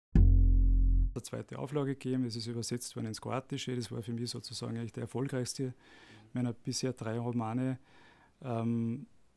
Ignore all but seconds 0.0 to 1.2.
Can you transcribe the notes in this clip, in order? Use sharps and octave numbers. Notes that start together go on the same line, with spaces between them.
F1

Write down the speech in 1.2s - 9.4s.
es eine zweite Auflage gegeben, es ist übersetzt worden ins Kroatische, das war für mich sozusagen eigentlich der erfolgreichste meiner bisher drei Romane. Ähm,